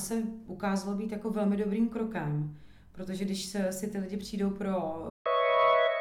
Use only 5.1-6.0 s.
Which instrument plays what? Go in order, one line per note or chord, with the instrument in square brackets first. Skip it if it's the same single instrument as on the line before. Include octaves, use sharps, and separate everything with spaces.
[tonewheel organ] B4 C#5 D#5 E5 C#6